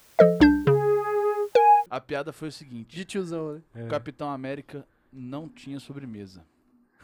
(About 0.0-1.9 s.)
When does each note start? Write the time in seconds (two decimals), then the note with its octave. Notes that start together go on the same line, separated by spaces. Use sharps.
0.19 F3 A4 D#5
0.40 C2 D4 G6
0.67 C#3 G#4
1.55 A#4 G#5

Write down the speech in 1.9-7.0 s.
A piada foi o seguinte: De tiozão, né? É. o Capitão América não tinha sobremesa.